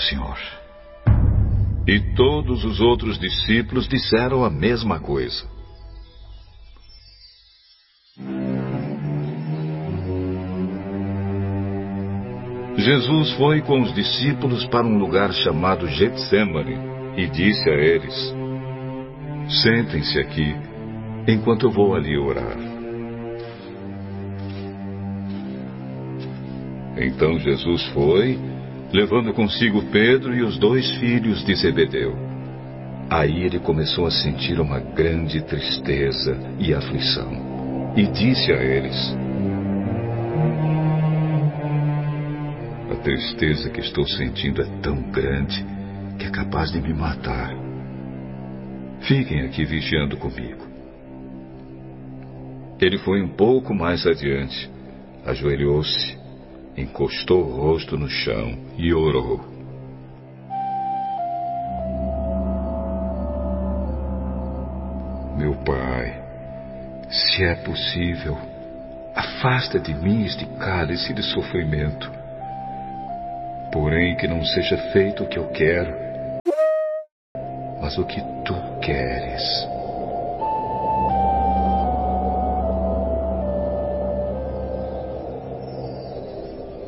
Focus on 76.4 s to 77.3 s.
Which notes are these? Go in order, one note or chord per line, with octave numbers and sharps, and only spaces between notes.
F4
D5
D#5